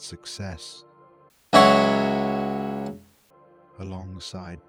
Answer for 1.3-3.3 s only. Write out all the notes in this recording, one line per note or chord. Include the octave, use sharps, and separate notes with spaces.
C#2 F#3 E4 C#5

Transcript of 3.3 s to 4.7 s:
alongside